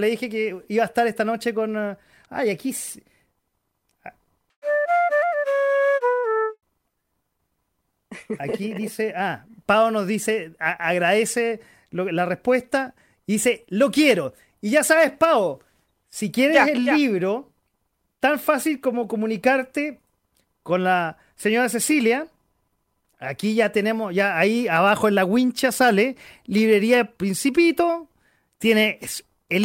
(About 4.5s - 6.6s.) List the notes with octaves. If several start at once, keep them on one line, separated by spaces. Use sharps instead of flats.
D5
F5
D5
F5
D5
C#5
B4
A4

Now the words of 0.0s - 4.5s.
le dije que iba a estar esta noche con Ay, aquí.